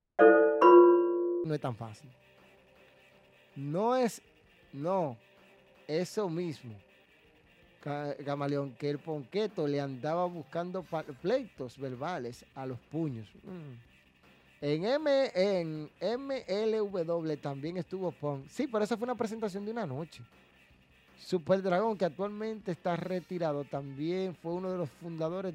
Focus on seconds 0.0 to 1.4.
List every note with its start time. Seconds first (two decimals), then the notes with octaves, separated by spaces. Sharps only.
0.19 D#4 E4 A4 C5 D5 F5
0.61 F4 B4 C#5 B5 C#6